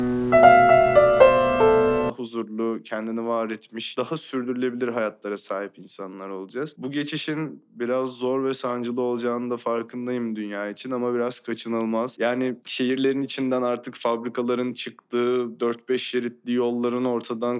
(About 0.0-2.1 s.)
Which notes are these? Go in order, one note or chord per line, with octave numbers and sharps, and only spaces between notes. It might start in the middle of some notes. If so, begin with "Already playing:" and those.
Already playing: B2
E5
F5
E5
D5
C5
A4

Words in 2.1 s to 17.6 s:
huzurlu, kendini var etmiş, daha sürdürülebilir hayatlara sahip insanlar olacağız. Bu geçişin biraz zor ve sancılı olacağını da farkındayım dünya için ama biraz kaçınılmaz. Yani şehirlerin içinden artık fabrikaların çıktığı, 4-5 şeritli yolların ortadan